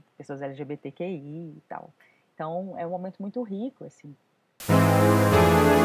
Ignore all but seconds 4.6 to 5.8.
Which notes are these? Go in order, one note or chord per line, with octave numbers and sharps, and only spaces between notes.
G#2 E3 G#3 C4
F2 E3 A3 D4 G#4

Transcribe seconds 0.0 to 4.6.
Pessoas LGBTQI e tal. Então é um momento muito rico, assim,